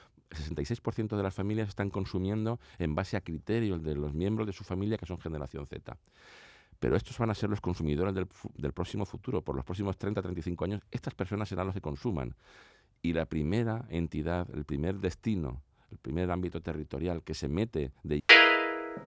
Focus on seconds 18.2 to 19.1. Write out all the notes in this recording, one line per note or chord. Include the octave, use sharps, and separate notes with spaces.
E4 G#4 A#4 B4 D#5 F5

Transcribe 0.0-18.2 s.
el 66% de las familias están consumiendo en base a criterios de los miembros de su familia que son generación Z. Pero estos van a ser los consumidores del, próximo futuro. Por los próximos 30, 35 años, estas personas serán los que consuman. Y la primera entidad, el primer destino, el primer ámbito territorial que se mete de